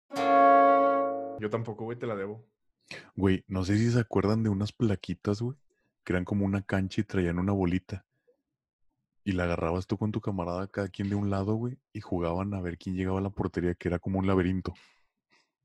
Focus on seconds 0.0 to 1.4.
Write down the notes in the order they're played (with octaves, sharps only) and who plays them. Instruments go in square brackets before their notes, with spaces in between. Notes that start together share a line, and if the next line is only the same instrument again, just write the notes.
[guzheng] A2 F#3 A#3 D4 F4 [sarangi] C#4